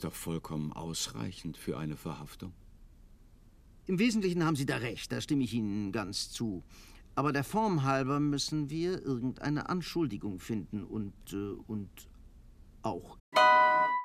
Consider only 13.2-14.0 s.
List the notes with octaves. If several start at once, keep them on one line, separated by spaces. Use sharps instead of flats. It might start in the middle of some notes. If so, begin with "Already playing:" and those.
D#5 F#5 B5 C6